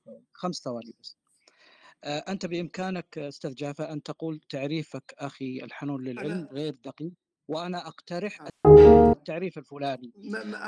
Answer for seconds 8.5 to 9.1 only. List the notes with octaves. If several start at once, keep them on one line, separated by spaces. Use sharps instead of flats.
D#2 G#4
A#3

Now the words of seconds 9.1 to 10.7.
التعريف الفلاني. ما... ما...